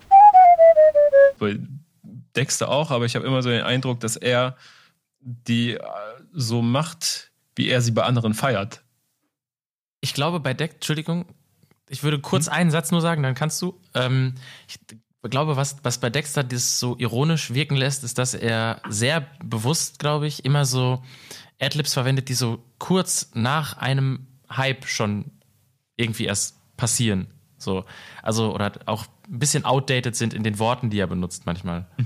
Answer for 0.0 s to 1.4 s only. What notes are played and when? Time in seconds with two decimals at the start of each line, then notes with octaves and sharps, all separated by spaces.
0.11 G5
0.20 G#5
0.33 F#5
0.44 F5
0.58 E5
0.76 D#5
0.94 D5
1.12 C#5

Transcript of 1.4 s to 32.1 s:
Bei Dexter auch, aber ich habe immer so den Eindruck, dass er die äh, so macht, wie er sie bei anderen feiert. Ich glaube, bei Deck, Entschuldigung, ich würde kurz einen Satz nur sagen, dann kannst du. Ähm, ich glaube, was, was bei Dexter das so ironisch wirken lässt, ist, dass er sehr bewusst, glaube ich, immer so Adlibs verwendet, die so kurz nach einem Hype schon irgendwie erst passieren. So, also, oder auch ein bisschen outdated sind in den Worten, die er benutzt manchmal.